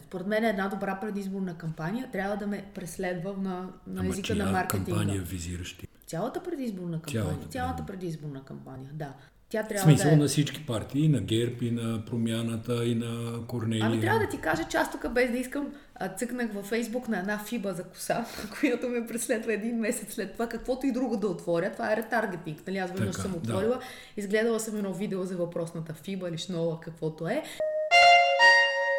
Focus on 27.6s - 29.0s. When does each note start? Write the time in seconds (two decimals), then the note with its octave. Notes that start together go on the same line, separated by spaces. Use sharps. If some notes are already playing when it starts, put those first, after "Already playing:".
Already playing: D#5
27.92 C#5 F5
28.39 C#5 A#5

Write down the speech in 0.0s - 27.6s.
Според мен една добра предизборна кампания трябва да ме преследва на, на Ама езика на маркетинга. кампания визираш ти? Цялата предизборна кампания. Цялата Цялата, предизборна кампания, да. Тя трябва смисъл да е... на всички партии, и на ГЕРБ, и на Промяната, и на Корнелия. Ами трябва да ти кажа, че аз тук без да искам цъкнах във Фейсбук на една фиба за коса, която ме преследва един месец след това, каквото и друго да отворя. Това е ретаргетинг. Нали? Аз веднъж съм да. отворила, изгледала съм едно видео за въпросната фиба или шнола, каквото е.